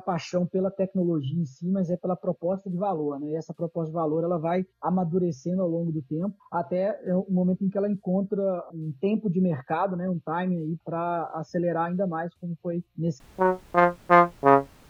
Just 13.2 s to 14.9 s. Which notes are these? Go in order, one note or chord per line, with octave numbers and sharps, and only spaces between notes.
F#3
F3
F3
C#3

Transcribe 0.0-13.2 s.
paixão pela tecnologia em si, mas é pela proposta de valor, né? E essa proposta de valor ela vai amadurecendo ao longo do tempo, até o momento em que ela encontra um tempo de mercado, né, um time aí para acelerar ainda mais, como foi nesse